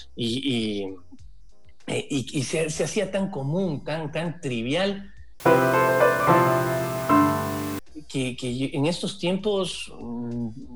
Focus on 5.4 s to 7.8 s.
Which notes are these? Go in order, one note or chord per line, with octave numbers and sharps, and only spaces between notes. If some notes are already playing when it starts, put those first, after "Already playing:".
C3 F3 C4 E4 G4 B4
A4 C5
C5
B4 D5
D6
C3 F3 C4 E4 A5 C6
G2 D3 A3 C6 E6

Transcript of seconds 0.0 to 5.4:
y, y, se, se, hacía tan común, tan, tan trivial